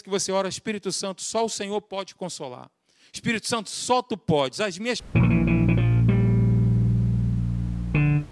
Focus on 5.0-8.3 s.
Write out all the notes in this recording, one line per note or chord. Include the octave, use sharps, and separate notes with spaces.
A#1 A#2 D3 E3
E3
E3
E3
F3
G3
D3